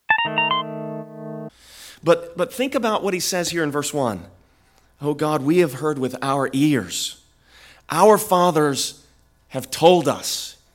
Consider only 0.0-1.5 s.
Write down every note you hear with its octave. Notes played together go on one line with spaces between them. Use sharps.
A5
A#5
D#3 A3
A#5
C6